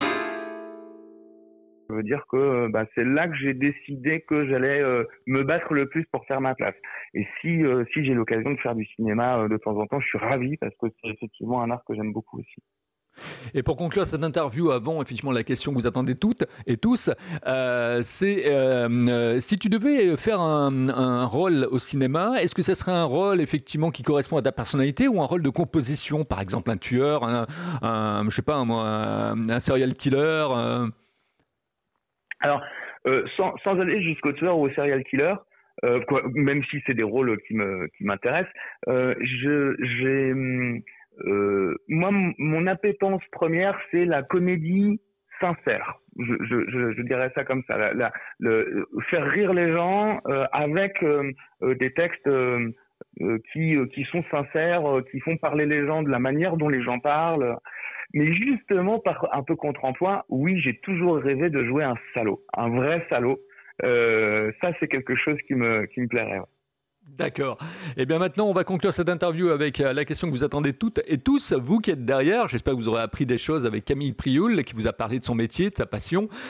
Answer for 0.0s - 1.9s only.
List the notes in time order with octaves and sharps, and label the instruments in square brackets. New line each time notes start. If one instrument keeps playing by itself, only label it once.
[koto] A3 E4 F4 G4 G#4